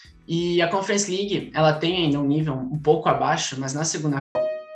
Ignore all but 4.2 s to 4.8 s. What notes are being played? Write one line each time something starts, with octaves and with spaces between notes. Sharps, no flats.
D#5